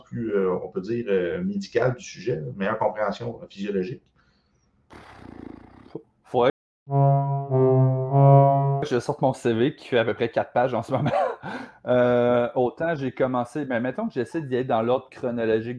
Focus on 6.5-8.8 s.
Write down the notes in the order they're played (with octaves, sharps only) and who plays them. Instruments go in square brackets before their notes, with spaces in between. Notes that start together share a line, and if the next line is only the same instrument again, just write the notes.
[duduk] C#3
C3
C#3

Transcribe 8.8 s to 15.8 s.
que je sorte mon CV qui fait à peu près quatre pages en ce moment. autant j'ai commencé, mais mettons que j'essaie d'y être dans l'ordre chronologique